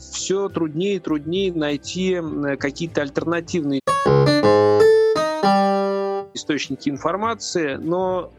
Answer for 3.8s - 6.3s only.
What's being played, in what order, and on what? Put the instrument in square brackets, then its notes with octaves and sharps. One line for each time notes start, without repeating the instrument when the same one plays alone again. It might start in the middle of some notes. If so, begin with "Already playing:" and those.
[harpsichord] C#5
C#2
D4
G#2
A4
D#4
G3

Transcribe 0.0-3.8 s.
все труднее и труднее найти какие-то альтернативные